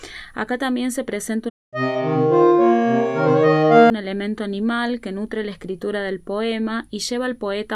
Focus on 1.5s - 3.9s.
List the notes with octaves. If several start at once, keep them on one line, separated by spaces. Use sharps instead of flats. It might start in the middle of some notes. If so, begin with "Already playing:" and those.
C3 D#5
D#3
F4 C5
A#3 C#5
C3
D#3 A#4
C5
C#5
D#3 D#5
A#3 F5